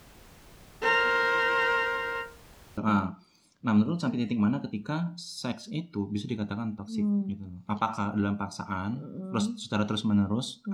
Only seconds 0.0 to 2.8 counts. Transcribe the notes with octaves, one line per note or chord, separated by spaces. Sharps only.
A#4 C5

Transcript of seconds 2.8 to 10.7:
dalam- ah. Nah, menurut lu sampai titik mana ketika seks itu bisa dikatakan toxic Hmm. gitu? Apakah dalam paksaan, hmm. terus secara terus menerus Hmm.